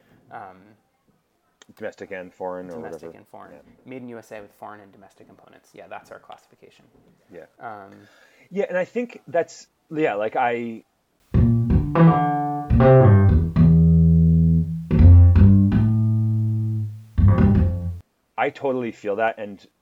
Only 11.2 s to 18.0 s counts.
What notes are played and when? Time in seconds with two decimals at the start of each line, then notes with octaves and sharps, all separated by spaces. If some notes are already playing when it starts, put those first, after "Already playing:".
11.34 A#2
11.70 D3
11.95 E3
12.07 D3
12.70 A#2
12.80 C3
13.00 A2
13.04 G2
13.29 E2
13.56 E2
14.91 E2
14.99 F2
15.35 G2
15.72 A2
17.18 G2
17.28 F2
17.38 G2
17.55 F2